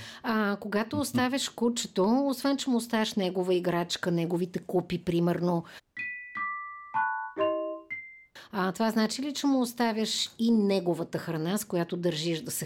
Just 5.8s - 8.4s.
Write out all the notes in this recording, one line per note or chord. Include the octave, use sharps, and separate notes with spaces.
B6 D#7
D6 B6
A5 B5 C#6 F#6
E4 G4 D#5 C6 F7
C7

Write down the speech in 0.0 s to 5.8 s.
А, когато оставяш кучето, освен, че му оставяш негова играчка, неговите купи, примерно,